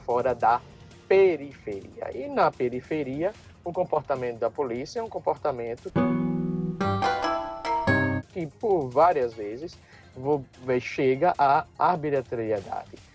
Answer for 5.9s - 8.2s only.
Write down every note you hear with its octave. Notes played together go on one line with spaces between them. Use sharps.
E3 F#3 B3
G2 G3 G4
B2 F4 B4 G5
D4 E4
A#3 E4
G2 C3 D#4 C#5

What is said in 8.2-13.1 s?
que, por várias vezes, chega à arbitrariedade.